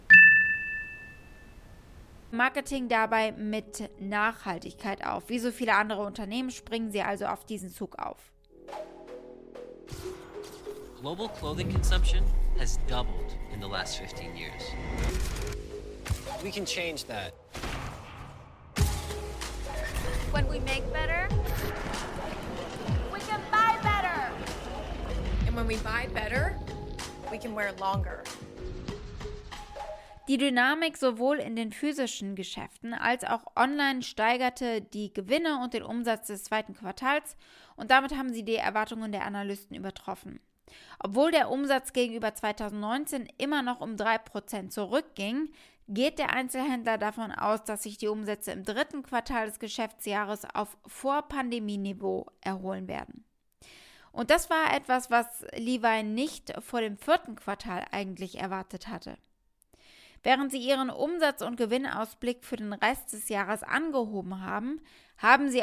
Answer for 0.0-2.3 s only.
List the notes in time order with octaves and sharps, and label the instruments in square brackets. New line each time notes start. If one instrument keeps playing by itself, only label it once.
[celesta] A6 E7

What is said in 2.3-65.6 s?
Marketing dabei mit Nachhaltigkeit auf. Wie so viele andere Unternehmen springen sie also auf diesen Zug auf. Global clothing consumption has doubled in the last 15 years. We can change that. When we make better, when we buy better, we can wear longer. Die Dynamik sowohl in den physischen Geschäften als auch online steigerte die Gewinne und den Umsatz des zweiten Quartals und damit haben sie die Erwartungen der Analysten übertroffen. Obwohl der Umsatz gegenüber 2019 immer noch um 3% zurückging, geht der Einzelhändler davon aus, dass sich die Umsätze im dritten Quartal des Geschäftsjahres auf Vorpandemieniveau erholen werden. Und das war etwas, was Levi nicht vor dem vierten Quartal eigentlich erwartet hatte. Während sie ihren Umsatz- und Gewinnausblick für den Rest des Jahres angehoben haben, haben sie